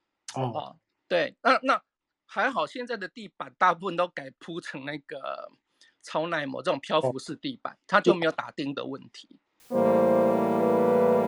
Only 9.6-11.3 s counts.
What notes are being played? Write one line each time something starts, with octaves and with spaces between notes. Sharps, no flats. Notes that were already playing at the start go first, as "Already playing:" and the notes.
A2 E3 G3 A#3 C5
B4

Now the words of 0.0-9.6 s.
哦，对，那那还好，现在的地板大部分都改铺成那个超耐磨这种漂浮式地板，它就没有打钉的问题。